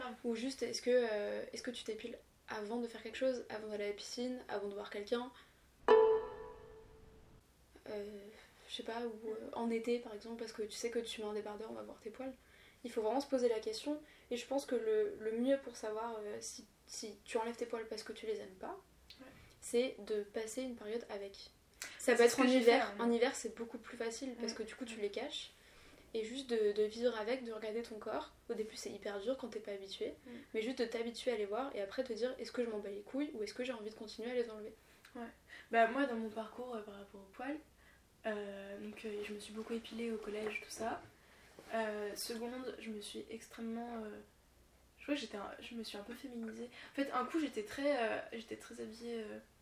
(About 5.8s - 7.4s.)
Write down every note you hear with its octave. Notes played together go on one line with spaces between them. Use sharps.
A4 B4